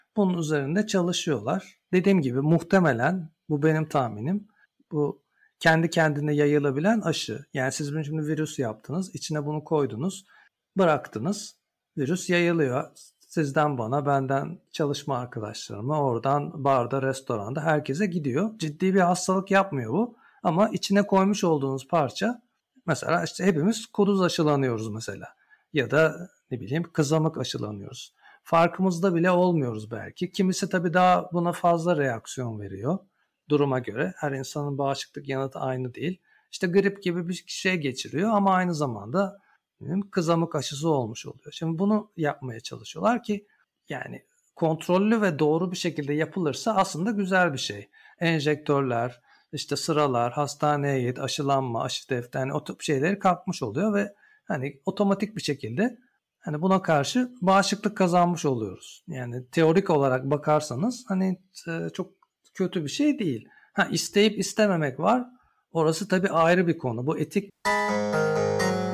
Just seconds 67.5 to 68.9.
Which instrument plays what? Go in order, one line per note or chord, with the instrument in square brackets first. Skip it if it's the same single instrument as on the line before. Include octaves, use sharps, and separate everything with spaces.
[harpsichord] G#3 A5 B5
G#2
D#3
G#2
F#3 A#5 C6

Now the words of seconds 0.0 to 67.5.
bunun üzerinde çalışıyorlar. Dediğim gibi muhtemelen bu benim tahminim. Bu kendi kendine yayılabilen aşı. Yani siz şimdi virüs yaptınız, içine bunu koydunuz, bıraktınız. Virüs yayılıyor. Sizden bana, benden çalışma arkadaşlarıma, oradan barda, restoranda herkese gidiyor. Ciddi bir hastalık yapmıyor bu. Ama içine koymuş olduğunuz parça mesela işte hepimiz kuduz aşılanıyoruz mesela. Ya da ne bileyim kızamık aşılanıyoruz. Farkımızda bile olmuyoruz belki. Kimisi tabii daha buna fazla reaksiyon veriyor duruma göre. Her insanın bağışıklık yanıtı aynı değil. İşte grip gibi bir şey geçiriyor ama aynı zamanda kızamık aşısı olmuş oluyor. Şimdi bunu yapmaya çalışıyorlar ki yani kontrollü ve doğru bir şekilde yapılırsa aslında güzel bir şey. Enjektörler, işte sıralar, hastaneye git, aşılanma, aşı defteri yani o tip şeyleri kalkmış oluyor ve hani otomatik bir şekilde hani buna karşı bağışıklık kazanmış oluyoruz. Yani teorik olarak bakarsanız hani e, çok kötü bir şey değil. Ha isteyip istememek var. Orası tabii ayrı bir konu. Bu etik